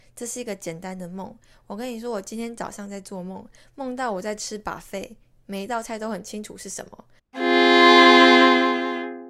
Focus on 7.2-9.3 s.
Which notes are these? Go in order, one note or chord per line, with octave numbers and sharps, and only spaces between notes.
C4 F4 G#4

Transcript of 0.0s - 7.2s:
这是一个简单的梦。我跟你说，我今天早上在做梦，梦到我在吃把费，每一道菜都很清楚是什么，